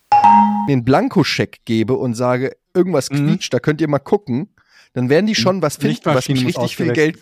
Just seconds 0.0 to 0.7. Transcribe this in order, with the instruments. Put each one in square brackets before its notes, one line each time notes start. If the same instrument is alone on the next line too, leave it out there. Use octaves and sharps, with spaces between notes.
[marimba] G#5
G#3 A#5